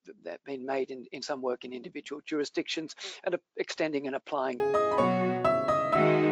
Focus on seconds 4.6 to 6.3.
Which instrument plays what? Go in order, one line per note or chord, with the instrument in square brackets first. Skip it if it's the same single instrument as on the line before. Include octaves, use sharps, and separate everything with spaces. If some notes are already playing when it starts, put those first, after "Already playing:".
Already playing: [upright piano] G#4 G#5
D#5 D#6
B5
[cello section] B2 F#3 B3 F#4 [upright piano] C#5 C#6
[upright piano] E5 E6
D#5 D#6
[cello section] D#3 G#3 D#4 F#4 [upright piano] E5 E6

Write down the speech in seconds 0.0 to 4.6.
that been made in, in some work in individual jurisdictions and uh, extending and applying